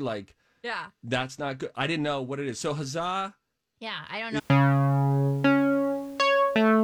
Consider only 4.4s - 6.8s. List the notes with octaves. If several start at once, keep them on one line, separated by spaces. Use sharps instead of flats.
C#3
C#4
C#5
A3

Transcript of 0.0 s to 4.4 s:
Like, Yeah. that's not good. I didn't know what it is. So huzzah Yeah, I don't know.